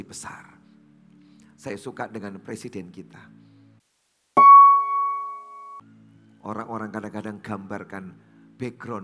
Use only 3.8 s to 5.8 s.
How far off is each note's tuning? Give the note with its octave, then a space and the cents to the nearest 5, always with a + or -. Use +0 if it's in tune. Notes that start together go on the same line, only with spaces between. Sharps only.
C#6 +15